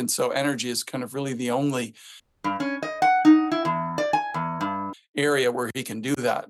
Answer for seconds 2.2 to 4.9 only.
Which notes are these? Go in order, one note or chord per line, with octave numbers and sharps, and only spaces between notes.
G2
C#4
D#5
F#5
D#4
E4
E2
D5
G#5
E2
G2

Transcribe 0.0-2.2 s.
And so energy is kind of really the only